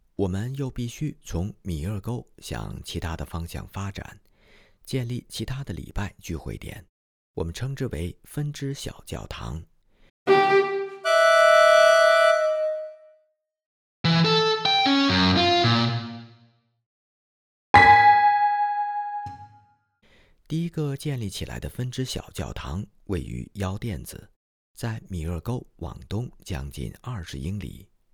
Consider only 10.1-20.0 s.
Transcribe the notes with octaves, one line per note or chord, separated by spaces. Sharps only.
G4
D#5 E5 D6 F#6
E3
A4
G5
C#4
F#2
F4
A#2
G#5 B6